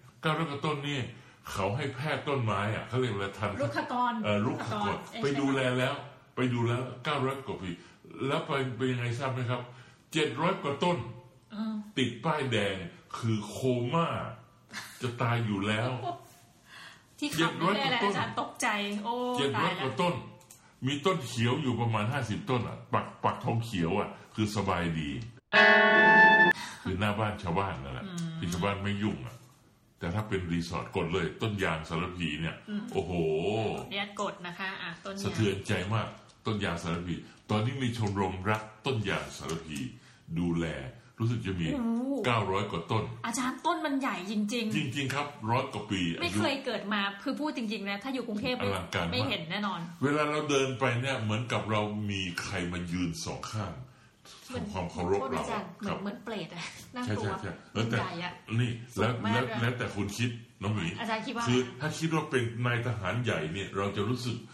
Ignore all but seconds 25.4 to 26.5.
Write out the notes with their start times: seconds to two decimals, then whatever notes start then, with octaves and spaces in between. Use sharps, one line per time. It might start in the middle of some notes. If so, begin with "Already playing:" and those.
25.54 G#3 A3 F#4
25.92 A5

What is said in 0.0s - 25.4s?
กาวรักต้นนี่เขาให้แพทย์ต้นไม้อะเขาเรียกอะไรทันลูกขกรเออลูกขกรเอ้ยไปดูแลใช่หมแล้วไปดูแล้วเก้าร้อยกว่าปีแล้วไปเป็นยังไงทราบไหมครับเจ็ดร้อยกว่าต้นเออติดป้ายแดงคือโคม่าจะตายอยู่แล้ว ที่ขับ700แน่แหละกว่าต้นอาจารย์ตกใจ โอ้เจ็ดตาร้อยยแล้กวว่าต้นมีต้นเขียวอยู่ประมาณห้าสิบต้นอะ ปักปักทองเขียวอะ คือสบายดี